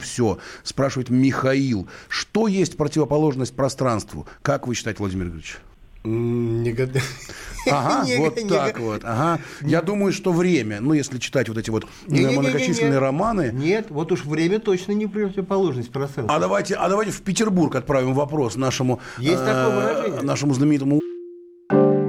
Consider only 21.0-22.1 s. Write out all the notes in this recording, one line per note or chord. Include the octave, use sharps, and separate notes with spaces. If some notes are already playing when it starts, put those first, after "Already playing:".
Already playing: F4
D3 G3 A3 D4 G4 C5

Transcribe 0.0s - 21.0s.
все. Спрашивает Михаил, что есть противоположность пространству? Как вы считаете, Владимир Ильич? Никогда. Ага, вот так вот. Ага. Я думаю, что время, ну, если читать вот эти вот многочисленные романы. Нет, вот уж время точно не противоположность проценту. А давайте, а давайте в Петербург отправим вопрос нашему, Есть э, нашему знаменитому